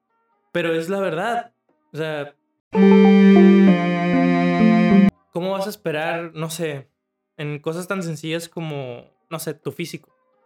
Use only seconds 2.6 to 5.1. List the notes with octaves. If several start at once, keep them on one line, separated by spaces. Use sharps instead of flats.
G3 A4
G4
A4
G4
F4
F3 D4
C4
A3
G3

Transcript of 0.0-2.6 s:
Pero es la verdad. O sea,